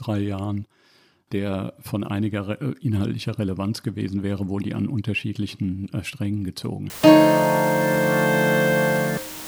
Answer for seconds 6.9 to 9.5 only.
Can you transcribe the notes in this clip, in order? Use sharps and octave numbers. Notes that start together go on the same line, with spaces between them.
D3 F3 A3 D#4 C5 C#5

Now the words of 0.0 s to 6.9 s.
drei Jahren, der von einiger re inhaltlicher Relevanz gewesen wäre, wo die an unterschiedlichen äh, Strängen gezogen